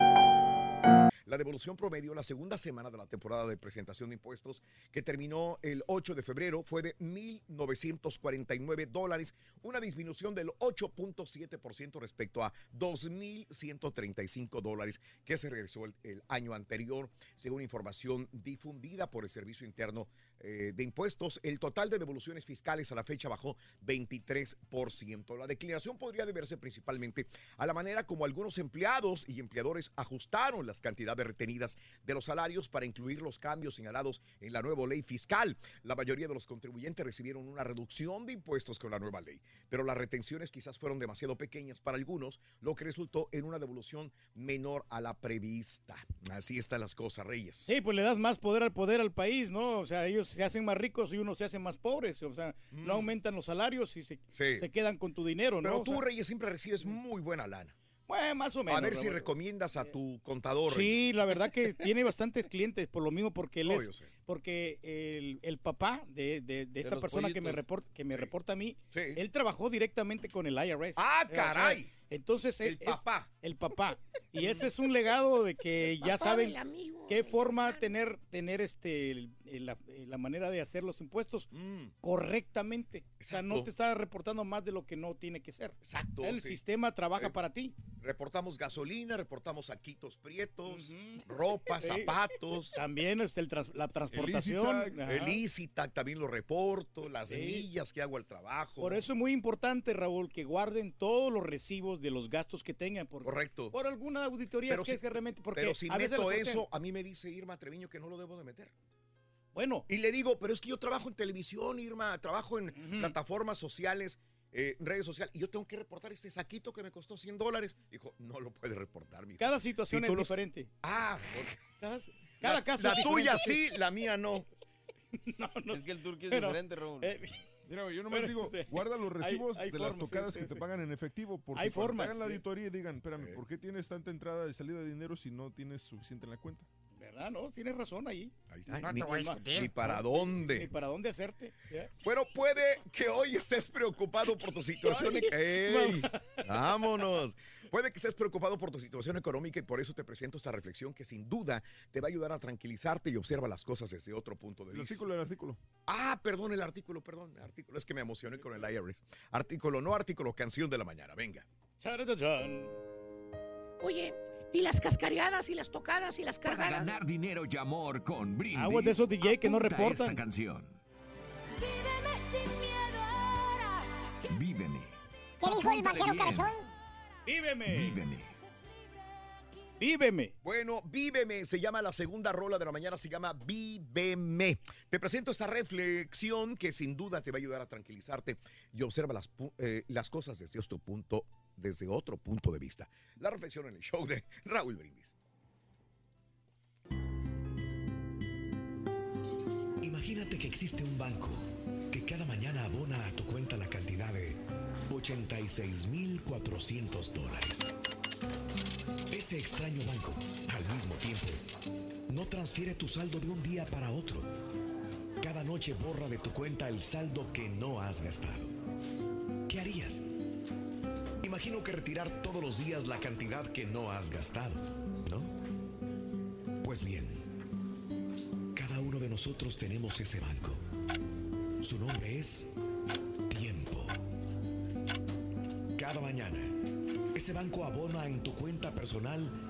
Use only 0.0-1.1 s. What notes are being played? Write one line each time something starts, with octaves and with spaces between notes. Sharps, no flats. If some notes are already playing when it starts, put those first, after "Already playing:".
Already playing: C#3 F#3 A#3 F#5 G5
G5
A#2 F3 A#3 F#5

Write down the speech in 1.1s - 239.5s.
La devolución promedio la segunda semana de la temporada de presentación de impuestos, que terminó el 8 de febrero, fue de 1.949 dólares, una disminución del 8.7% respecto a 2.135 dólares que se el, el año anterior, según información difundida por el Servicio Interno eh, de Impuestos. El total de devoluciones fiscales a la fecha bajó 23%. La declinación podría deberse principalmente a la manera como algunos empleados y empleadores ajustaron las cantidades retenidas de los salarios para incluir los cambios señalados en la nueva ley fiscal. La mayoría de los contribuyentes recibieron una reducción de impuestos con la nueva ley, pero las retenciones quizás fueron demasiado pequeñas para algunos, lo que resultó en una devolución menor a la prevista. Así están las cosas, Reyes. Sí, pues le das más poder al poder al país, ¿no? O sea, ellos se hacen más ricos y uno se hace más pobres. O sea, no aumentan los salarios y se, Mm. Sí. se quedan con tu dinero, ¿no? Pero O tú, sea, Reyes, siempre recibes muy buena lana. bueno, más o menos. A ver si recomiendas a tu contador. Sí, la verdad que tiene bastantes clientes por lo mismo, porque él No, es, sé. porque el, el papá de, de- de esta persona que me, reporta, que me reporta a mí, Sí. él trabajó directamente con el IRS. ¡Ah, O sea, caray! Entonces El es- papá. el papá. Y ese es un legado de que ya saben amigo, qué forma tener, tener este el- el- la, la manera de hacer los impuestos Mm, correctamente. O sea, no te está reportando más de lo que no tiene que ser. exacto. El sí. sistema trabaja Eh, para ti. Reportamos gasolina, reportamos saquitos prietos, ropa, Sí. zapatos. También este, el trans- la transportación. El también lo reporto, las Sí. millas que hago al trabajo. Por eso es muy importante, Raúl, que guarden todos los recibos de los gastos que tengan. Por, Correcto. Por alguna auditoría Pero es que es que realmente. Porque Pero si a veces meto eso, a mí me dice Irma Treviño que no lo debo de meter. Bueno, Y le digo, pero es que yo trabajo en televisión, Irma, trabajo en plataformas sociales. eh, redes sociales. Y yo tengo que reportar este saquito que me costó 100 dólares. Dijo, no lo puede reportar, mi Cada situación Si es los- diferente. Ah, Cada, cada la, caso la es tuya diferente. sí, la mía no. es que el turquí es Pero, diferente, Raúl. eh, Mira, güey, yo nomás Pero, digo, sí. guarda los recibos hay de las tocadas sí, que te pagan en efectivo. Porque Hay formas, hagan la auditoría y digan, espérame, ¿por qué tienes tanta entrada y salida de dinero si no tienes suficiente en la cuenta? ¿Verdad? No, tienes razón ahí. Ahí está. No ni, te voy a discutir. ni para Ni dónde. para dónde hacerte. ¿ya? Bueno, puede que hoy estés preocupado por tu situación. ¡Ey! ¡Vámonos! Puede que estés preocupado por tu situación económica y por eso te presento esta reflexión que sin duda te va a ayudar a tranquilizarte y observa las cosas desde otro punto de El vista. artículo, el artículo. Ah, perdón, el artículo, perdón. el artículo. Es que me emocioné con el IRS. Artículo, no artículo, canción de la mañana. Venga. Oye, ¿y las cascareadas y las tocadas y las Para cargadas? ganar dinero y amor con Brindis. Aguas de esos DJ que no reportan. esta canción. Víveme. ¿Qué dijo el vaquero corazón? ¡Víveme! Víveme. ¡Víveme! Bueno, Víveme se llama la segunda rola de la mañana, se llama Víveme. Te presento esta reflexión que sin duda te va a ayudar a tranquilizarte y observa las, eh, las cosas desde otro punto, desde otro punto de vista. La reflexión en el show de Raúl Brindis. Imagínate que existe un banco que cada mañana abona a tu cuenta la cantidad de 86.400 dólares. Ese extraño banco, al mismo tiempo, no transfiere tu saldo de un día para otro. Cada noche borra de tu cuenta el saldo que no has gastado. ¿Qué harías? Imagino que retirar todos los días la cantidad que no has gastado, ¿no? Pues bien, cada uno de nosotros tenemos ese banco. Su nombre es tiempo. Cada mañana, ese banco abona en tu cuenta personal